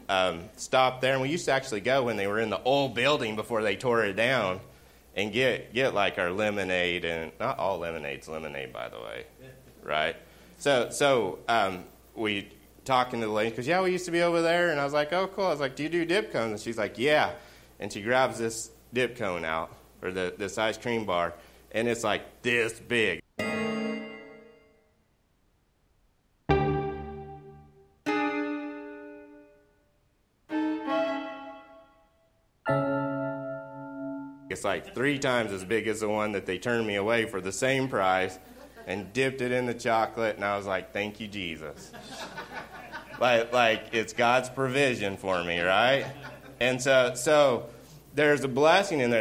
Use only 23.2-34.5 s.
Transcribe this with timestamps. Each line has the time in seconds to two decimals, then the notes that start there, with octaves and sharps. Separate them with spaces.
23.39 D#3 A3 C#4 D#5 B6 C7 F7
26.49 D2 G4
28.06 D4 G#4
30.49 D#4 A4
30.85 C#4 E5
32.66 C#3 C#4 E5 A5 F6